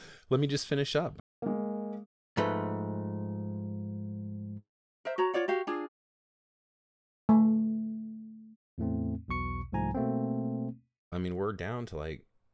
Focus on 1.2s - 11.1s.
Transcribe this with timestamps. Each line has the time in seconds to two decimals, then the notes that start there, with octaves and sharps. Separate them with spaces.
1.42 G#3 A#3
2.37 G#2 F3 A3 B4
5.05 A#4 C5 E5
5.18 F#4 C#5 A#5
5.34 F4 C#5 D5 F#5
5.48 F#4 G4 F5
5.67 D4 F4 G#4
7.29 A3
8.78 E2 A2 A3 C4
9.28 B1 E2 B2 C#6 C#7
9.72 C2 G#2 F3 A3 G#5 A#5
9.95 B2 A3 A#3 C4